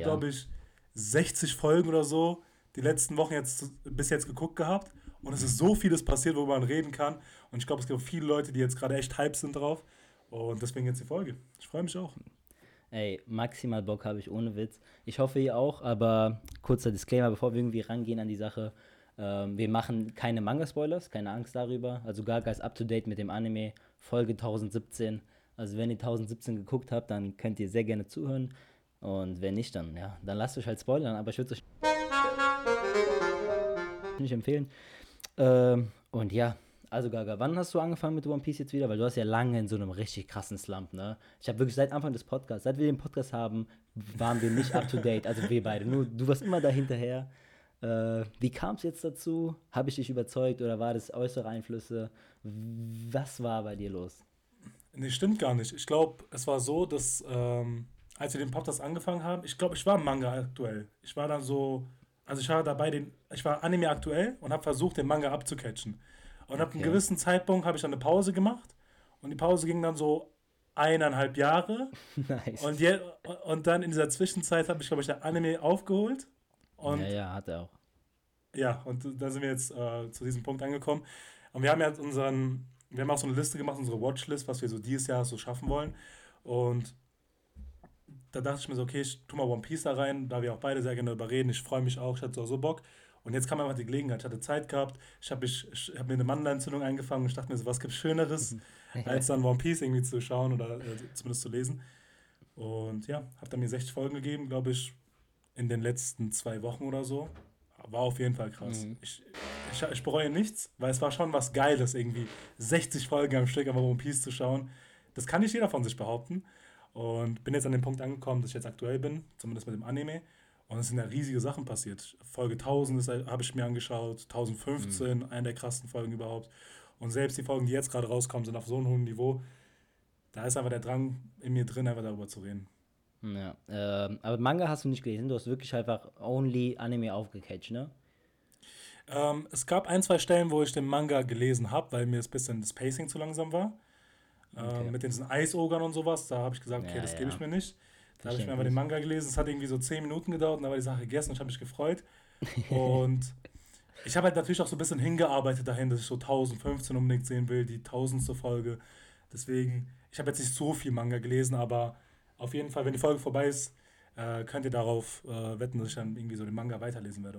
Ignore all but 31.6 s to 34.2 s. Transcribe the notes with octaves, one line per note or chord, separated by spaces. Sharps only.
D#4 C5
C#4
C5
C#4
A#3 C5
G3
G#3
G3 C#5
F3
G#3
G3 D#5
F3
G3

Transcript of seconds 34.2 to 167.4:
nicht empfehlen. Ähm, und ja, also Gaga, wann hast du angefangen mit One Piece jetzt wieder? Weil du hast ja lange in so einem richtig krassen Slump, ne? Ich habe wirklich seit Anfang des Podcasts, seit wir den Podcast haben, waren wir nicht up to date. Also wir beide. Nur du warst immer da hinterher. Äh, wie kam es jetzt dazu? Habe ich dich überzeugt oder war das äußere Einflüsse? Was war bei dir los? Nee, stimmt gar nicht. Ich glaube, es war so, dass ähm, als wir den Podcast angefangen haben, ich glaube, ich war Manga aktuell. Ich war dann so, also ich war dabei, den, ich war Anime aktuell und habe versucht, den Manga abzucatchen. Und okay. ab einem gewissen Zeitpunkt habe ich dann eine Pause gemacht. Und die Pause ging dann so eineinhalb Jahre. Nice. Und, je, und dann in dieser Zwischenzeit habe ich, glaube ich, der Anime aufgeholt. Und ja, ja, hat er auch. Ja, und da sind wir jetzt äh, zu diesem Punkt angekommen. Und wir haben ja unseren, wir haben auch so eine Liste gemacht, unsere Watchlist, was wir so dieses Jahr so schaffen wollen. Und da dachte ich mir so, okay, ich tu mal One Piece da rein, da wir auch beide sehr gerne darüber reden. Ich freue mich auch, ich hatte so, so Bock. Und jetzt kam einfach die Gelegenheit. Ich hatte Zeit gehabt, ich habe hab mir eine Mandelentzündung eingefangen und ich dachte mir so, was gibt Schöneres, als dann One Piece irgendwie zu schauen oder äh, zumindest zu lesen. Und ja, habe dann mir 60 Folgen gegeben, glaube ich, in den letzten zwei Wochen oder so. War auf jeden Fall krass. Mhm. Ich, ich, ich, bereue nichts, weil es war schon was Geiles, irgendwie 60 Folgen am Stück aber One Piece zu schauen. Das kann nicht jeder von sich behaupten. Und bin jetzt an dem Punkt angekommen, dass ich jetzt aktuell bin, zumindest mit dem Anime. Und es sind ja riesige Sachen passiert. Folge 1000 habe ich mir angeschaut, 1015, mhm. eine der krassen Folgen überhaupt. Und selbst die Folgen, die jetzt gerade rauskommen, sind auf so einem hohen Niveau. Da ist einfach der Drang in mir drin, einfach darüber zu reden. Ja, äh, aber Manga hast du nicht gelesen, du hast wirklich einfach only Anime aufgecatcht, ne? Ähm, es gab ein, zwei Stellen, wo ich den Manga gelesen habe, weil mir das bisschen das Pacing zu langsam war. Ähm, okay. Ähm, mit diesen Eisogern und sowas, da habe ich gesagt, okay, ja, das ja. gebe ich mir nicht. Da habe ich mir mal den Manga gelesen. Es hat irgendwie so zehn Minuten gedauert und dann war die Sache gegessen und ich habe mich gefreut. Und ich habe halt natürlich auch so ein bisschen hingearbeitet dahin, dass ich so 1015 unbedingt sehen will, die tausendste Folge. Deswegen, ich habe jetzt nicht so viel Manga gelesen, aber auf jeden Fall, wenn die Folge vorbei ist, äh, könnt ihr darauf äh, wetten, dass ich dann irgendwie so den Manga weiterlesen werde,